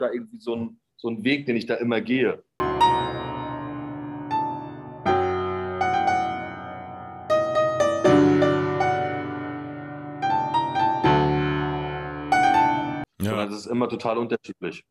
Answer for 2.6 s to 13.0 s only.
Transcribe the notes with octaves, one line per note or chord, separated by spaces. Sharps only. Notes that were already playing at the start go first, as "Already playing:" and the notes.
Already playing: D2 D3 F#3 C6
A#5
A5
F#2 F#3 G5
F#5
G5
F#5
D#5
D#5
D5
G2 D3 F#3 D5
D5
F#5
G5
A5
A#5
G5
A5
D2 D3 F#3 A5
F#5
G5
A5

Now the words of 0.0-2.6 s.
da irgendwie so einen so einen Weg, den ich da immer gehe.